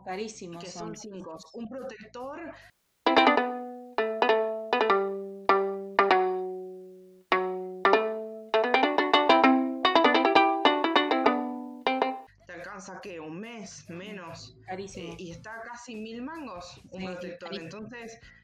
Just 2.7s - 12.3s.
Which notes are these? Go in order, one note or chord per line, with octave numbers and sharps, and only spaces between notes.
C4 E4
C4 E4
B3 D4
B3
A3
B3
A3
B3
A3
G3
G3
G3
F#3
F#3
G3
A3
A3
B3
C4
D4 F#4
D4 F#4
D4 F#4
C4 E4
C4 E4
F#4
E4
B3 D4
C4 E4
E4 G4
E4 G4
D4 F#4
E4
D4 F#4
C4 E4
B3 D4
C4
C4